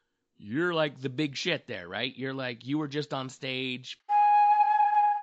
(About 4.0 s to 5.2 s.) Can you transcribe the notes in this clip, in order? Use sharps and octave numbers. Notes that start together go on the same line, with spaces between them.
G#5
G#5